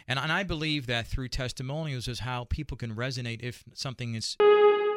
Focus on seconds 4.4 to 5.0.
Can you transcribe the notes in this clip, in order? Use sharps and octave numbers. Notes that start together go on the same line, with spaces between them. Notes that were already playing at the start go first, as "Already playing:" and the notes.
Already playing: G#4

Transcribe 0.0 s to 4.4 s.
And, and I believe that through testimonials is how people can resonate if something is,